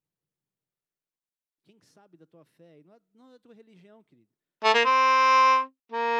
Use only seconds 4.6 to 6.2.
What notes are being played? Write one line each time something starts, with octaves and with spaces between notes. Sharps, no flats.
A3
A#3
C4
A#3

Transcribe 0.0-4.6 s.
Quem sabe da tua fé? E não é, não é da tua religião, querido.